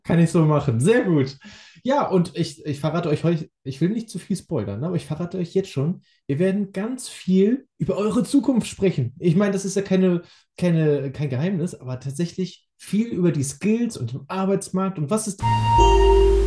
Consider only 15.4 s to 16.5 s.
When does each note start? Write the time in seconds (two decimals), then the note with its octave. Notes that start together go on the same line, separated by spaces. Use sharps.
15.42 A2 A#5
15.77 G#1 F4 G4